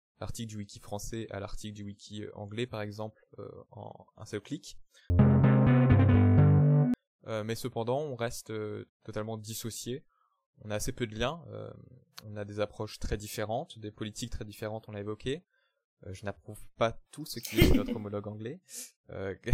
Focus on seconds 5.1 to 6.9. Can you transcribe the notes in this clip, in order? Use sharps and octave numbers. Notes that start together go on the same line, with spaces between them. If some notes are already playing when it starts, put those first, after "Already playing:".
Already playing: F2
C3 G#3
C3 G#3
C3 B3
G2 B3
C4
G2 B3
D3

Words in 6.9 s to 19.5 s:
Euh, mais cependant on reste euh, totalement dissocié. On a assez peu de liens, euh, on a des approches très différentes, des politiques très différentes, on l'a évoqué. je n'approuve pas tout ce qui est notre homologue anglais.